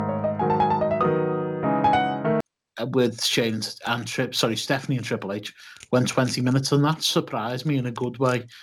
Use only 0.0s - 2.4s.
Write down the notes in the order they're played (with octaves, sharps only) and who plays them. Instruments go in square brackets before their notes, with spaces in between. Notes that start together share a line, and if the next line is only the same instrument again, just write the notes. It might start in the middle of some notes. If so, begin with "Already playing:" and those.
Already playing: [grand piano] G#2 D#3 A3
[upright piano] C#5
D#5
[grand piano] G#2 D#3 F#3 [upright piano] G#5
[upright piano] A5
G#5
A5
D#5
E5
[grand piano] D#3 F#3 B3 [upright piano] D#6
[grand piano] C#3 E3 G#3 D#4
[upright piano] G#5
F#5
[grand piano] D#3 A3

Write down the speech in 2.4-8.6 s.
uh, with Shane and, and Trip, sorry, Stephanie and Triple H, went twenty minutes, and that surprised me in a good way